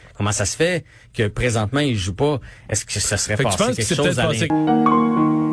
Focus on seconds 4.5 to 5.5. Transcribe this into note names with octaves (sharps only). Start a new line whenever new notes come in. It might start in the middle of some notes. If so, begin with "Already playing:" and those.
Already playing: D#3 G#5
A#3 F#5
C#6
A#3 C6
D#3